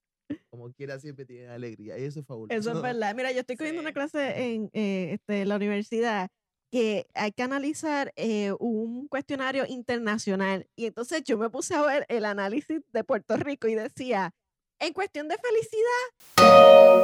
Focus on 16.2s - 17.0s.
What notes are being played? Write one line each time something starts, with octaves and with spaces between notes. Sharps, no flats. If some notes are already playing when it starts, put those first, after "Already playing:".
F#3 A#3 D#5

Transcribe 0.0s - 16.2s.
Como quiera, siempre tiene alegría. Y eso es fabuloso. Eso es verdad. Mira, yo estoy cogiendo una Sí. clase en eh, este, la universidad que hay que analizar eh, un cuestionario internacional. Y entonces yo me puse a ver el análisis de Puerto Rico y decía, en cuestión de felicidad,